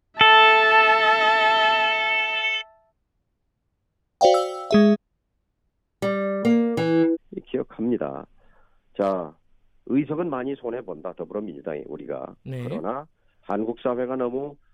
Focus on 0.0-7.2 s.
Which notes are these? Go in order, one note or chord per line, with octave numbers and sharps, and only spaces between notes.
A4 E5 A5
F#4 C5 D5 F5 G5
E6
G#3 G#4 E5
G3
A#3
E3